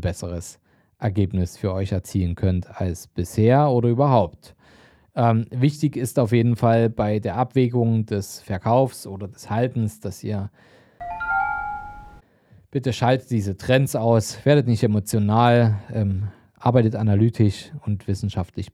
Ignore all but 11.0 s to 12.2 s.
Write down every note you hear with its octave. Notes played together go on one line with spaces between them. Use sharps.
F5
A5
F6
G5
G#5